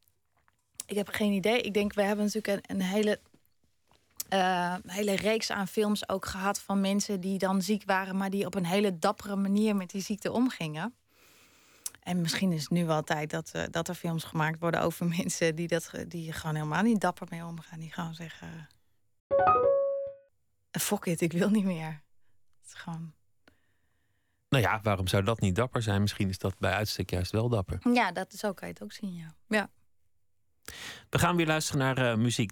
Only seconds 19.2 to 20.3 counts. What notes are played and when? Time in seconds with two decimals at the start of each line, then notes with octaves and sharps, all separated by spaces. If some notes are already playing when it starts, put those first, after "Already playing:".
19.31 C#5
19.39 F#5
19.47 D#6
19.55 B4
19.63 C#5